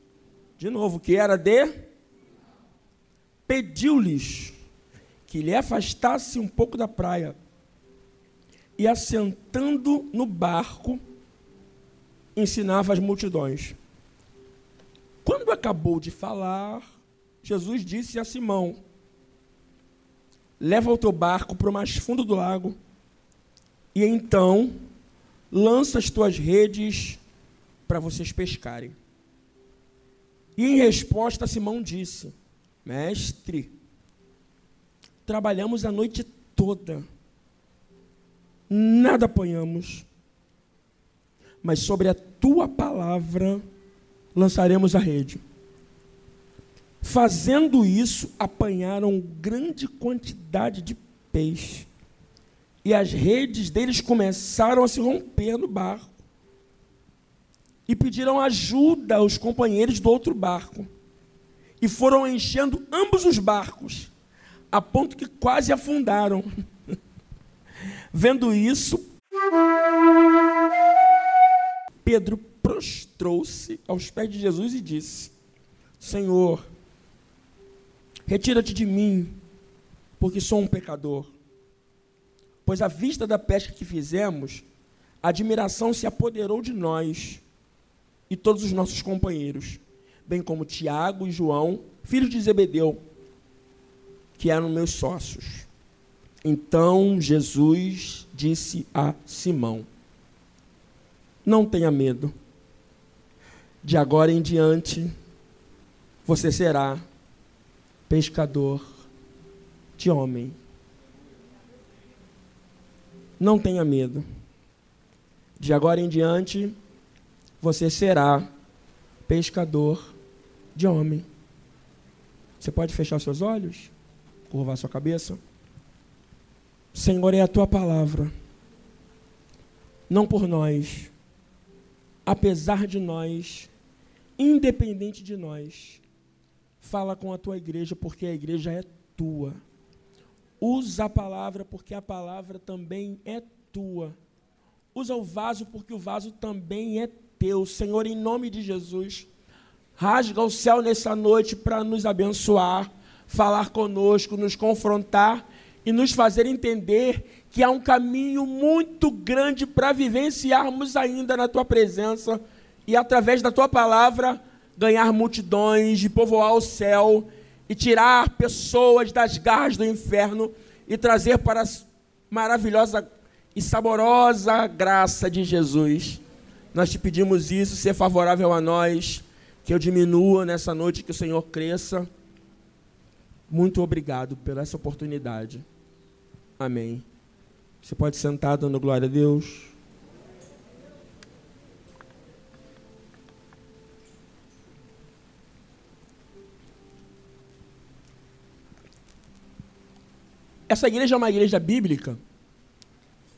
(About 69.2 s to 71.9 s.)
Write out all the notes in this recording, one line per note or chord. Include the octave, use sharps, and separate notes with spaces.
G4
E4
F5
F#5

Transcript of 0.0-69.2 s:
De novo, que era de. Pediu-lhes que lhe afastasse um pouco da praia e assentando no barco, ensinava as multidões. Quando acabou de falar, Jesus disse a Simão: Leva o teu barco para o mais fundo do lago, e então lança as tuas redes para vocês pescarem. E em resposta, Simão disse: Mestre, trabalhamos a noite toda nada apanhamos, mas sobre a tua palavra lançaremos a rede. Fazendo isso, apanharam grande quantidade de peixe. E as redes deles começaram a se romper no barco. E pediram ajuda aos companheiros do outro barco. E foram enchendo ambos os barcos, a ponto que quase afundaram. Vendo isso,